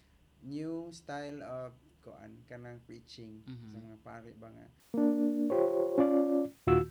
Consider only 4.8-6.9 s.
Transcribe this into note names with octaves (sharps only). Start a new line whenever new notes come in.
A#3 D4
F4 G4 C5 C#5
C#4 F4 D5
D#2 A#2 D#3 F4 F#4 E6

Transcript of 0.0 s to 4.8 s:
new style of kuan kanang preaching Mhm. sa mga pare ba nga.